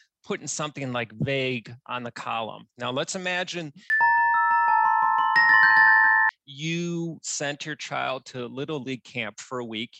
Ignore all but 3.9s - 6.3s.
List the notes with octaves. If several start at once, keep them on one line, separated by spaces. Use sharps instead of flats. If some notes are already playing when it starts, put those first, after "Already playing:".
Already playing: A6
A#5
A#5
E6
A#5
A5
C6
C6
C6
C6 A#6
C6 A6
G6
A5
A6
G6
G6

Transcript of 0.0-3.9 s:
putting something like vague on the column. Now, let's imagine